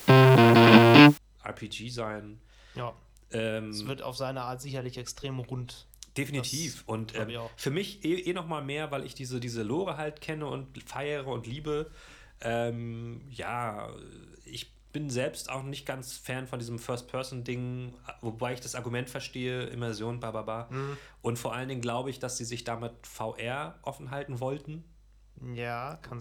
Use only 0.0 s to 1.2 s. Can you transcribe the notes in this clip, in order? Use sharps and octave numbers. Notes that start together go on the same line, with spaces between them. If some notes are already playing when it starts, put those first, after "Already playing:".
C3
A#2
A#2
A2
A#2
D3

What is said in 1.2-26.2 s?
RPG sein. Ja. Ähm, es wird auf seine Art sicherlich extrem rund. Definitiv. Das und ähm, für mich eh, eh noch mal mehr, weil ich diese, diese Lore halt kenne und feiere und liebe. Ähm, ja, ich bin selbst auch nicht ganz Fan von diesem First-Person-Ding, wobei ich das Argument verstehe, Immersion, bababa. Mhm. Und vor allen Dingen glaube ich, dass sie sich damit VR offen halten wollten. Ja, kann